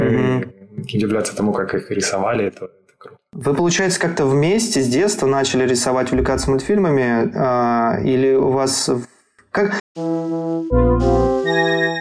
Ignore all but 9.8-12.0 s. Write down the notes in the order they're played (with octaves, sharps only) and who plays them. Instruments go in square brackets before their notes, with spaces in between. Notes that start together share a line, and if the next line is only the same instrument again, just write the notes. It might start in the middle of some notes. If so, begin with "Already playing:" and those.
[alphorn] E3 [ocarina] E4
[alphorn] E3
[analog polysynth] A#1 B3 F4 [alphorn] B4
[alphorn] C4 [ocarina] G4
[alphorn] E3 [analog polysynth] G#5 A#6